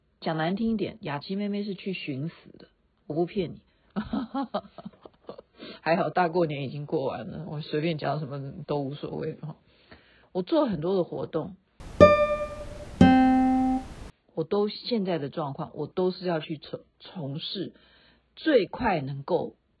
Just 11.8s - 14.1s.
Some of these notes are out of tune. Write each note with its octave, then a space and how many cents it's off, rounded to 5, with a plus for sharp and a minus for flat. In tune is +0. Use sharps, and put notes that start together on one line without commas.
D5 +30
C4 -15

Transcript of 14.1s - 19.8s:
我都现在的状况，我都是要去从从事最快能够。